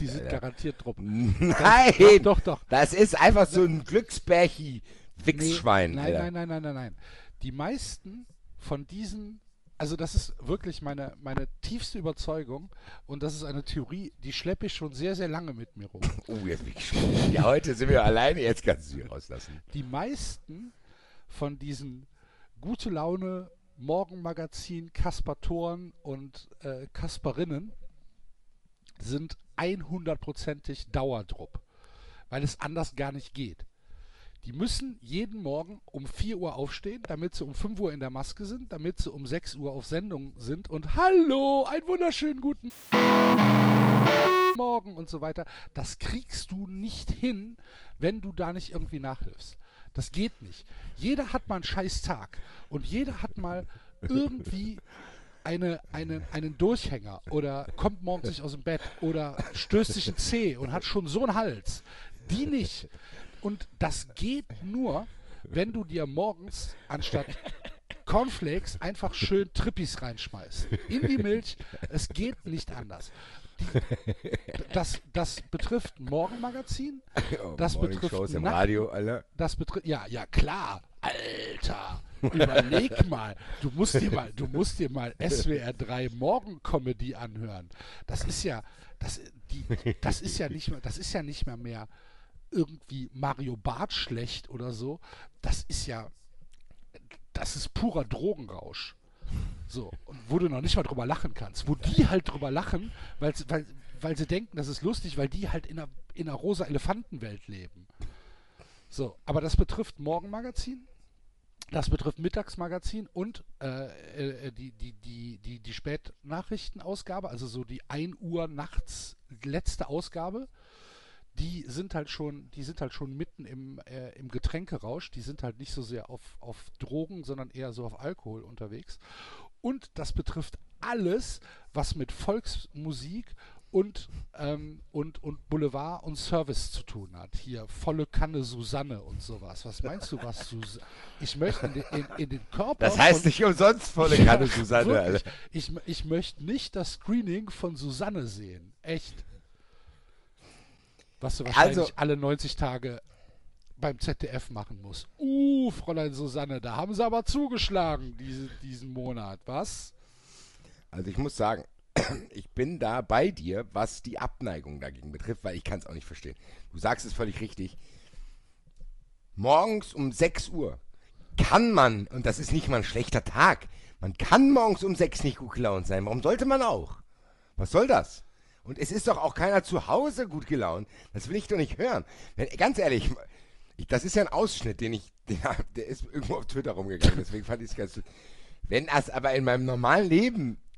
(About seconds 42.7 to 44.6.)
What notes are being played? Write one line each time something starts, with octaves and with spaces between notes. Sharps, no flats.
G#3 B3 E4 B4
B2 D3 G#3
E4 F4 A4 A#4 D5
F#4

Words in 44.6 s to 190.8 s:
Morgen und so weiter. Das kriegst du nicht hin, wenn du da nicht irgendwie nachhilfst. Das geht nicht. Jeder hat mal einen scheiß Tag und jeder hat mal irgendwie eine, eine, einen Durchhänger oder kommt morgens nicht aus dem Bett oder stößt sich ein Zeh und hat schon so einen Hals. Die nicht. Und das geht nur, wenn du dir morgens anstatt Cornflakes einfach schön Trippis reinschmeißt. In die Milch. Es geht nicht anders. Das, das betrifft Morgenmagazin. Oh, das betrifft Shows im Radio, Alter. Das betrifft, ja, ja, klar. Alter. Überleg mal. Du musst dir mal, du musst dir mal SWR 3 Morgencomedy anhören. Das ist ja, das, die, das ist ja nicht mehr, das ist ja nicht mehr mehr irgendwie Mario Barth schlecht oder so. Das ist ja, das ist purer Drogenrausch. So, und wo du noch nicht mal drüber lachen kannst. Wo die halt drüber lachen, weil, weil, weil sie denken, das ist lustig, weil die halt in einer, in einer rosa Elefantenwelt leben. So, aber das betrifft Morgenmagazin, das betrifft Mittagsmagazin und äh, äh, die, die, die, die, die Spätnachrichtenausgabe, also so die 1 Uhr nachts letzte Ausgabe. Die sind halt schon, die sind halt schon mitten im, äh, im Getränkerausch. Die sind halt nicht so sehr auf, auf Drogen, sondern eher so auf Alkohol unterwegs. Und das betrifft alles, was mit Volksmusik und, ähm, und, und Boulevard und Service zu tun hat. Hier volle Kanne Susanne und sowas. Was meinst du, was Susanne? Ich möchte in, den- in, in den Körper. Das heißt nicht umsonst volle Ja, Kanne, Susanne, wirklich. Ich, ich möchte nicht das Screening von Susanne sehen. Echt. Was du wahrscheinlich Also- alle 90 Tage beim ZDF machen musst. Uh, Fräulein Susanne, da haben sie aber zugeschlagen diese, diesen Monat. Was? Also ich muss sagen, ich bin da bei dir, was die Abneigung dagegen betrifft, weil ich kann es auch nicht verstehen. Du sagst es völlig richtig. Morgens um 6 Uhr kann man, und das ist nicht mal ein schlechter Tag, man kann morgens um 6 nicht gut gelaunt sein. Warum sollte man auch? Was soll das? Und es ist doch auch keiner zu Hause gut gelaunt. Das will ich doch nicht hören. Wenn, ganz ehrlich, ich, das ist ja ein Ausschnitt, den ich, der, der ist irgendwo auf Twitter rumgegangen, deswegen fand ich es ganz. Wenn das aber in meinem normalen Leben